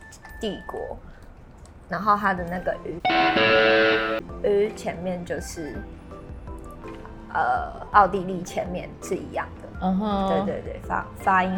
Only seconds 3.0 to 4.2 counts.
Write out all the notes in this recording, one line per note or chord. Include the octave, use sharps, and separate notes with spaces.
E4 F#5
A4 C#5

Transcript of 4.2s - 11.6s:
“鱼”前面就是，呃，奥地利前面是一样的。嗯哼，对对对，发发音。